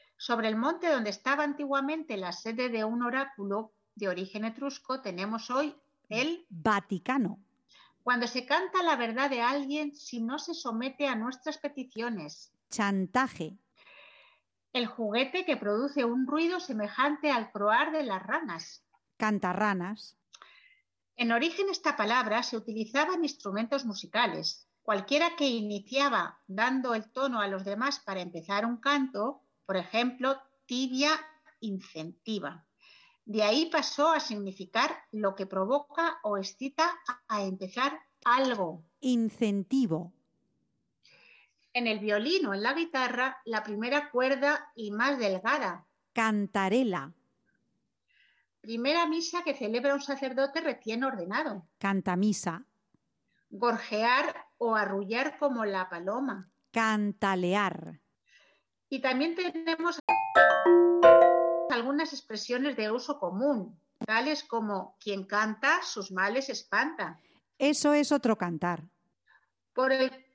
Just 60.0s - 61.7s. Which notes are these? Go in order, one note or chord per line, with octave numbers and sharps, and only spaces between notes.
G5 A5
C#5 D#5 F5 E6
C#6
F4
B4 C5 E5 C6
F5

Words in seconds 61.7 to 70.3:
algunas expresiones de uso común, tales como quien canta sus males espanta. Eso es otro cantar. Por el